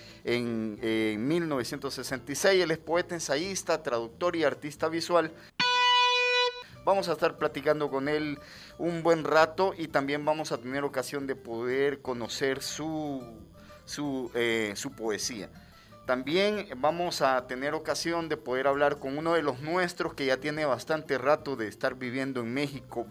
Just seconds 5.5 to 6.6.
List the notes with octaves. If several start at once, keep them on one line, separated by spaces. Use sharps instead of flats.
B4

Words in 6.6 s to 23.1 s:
Vamos a estar platicando con él un buen rato y también vamos a tener ocasión de poder conocer su, su, eh, su poesía. También vamos a tener ocasión de poder hablar con uno de los nuestros que ya tiene bastante rato de estar viviendo en México.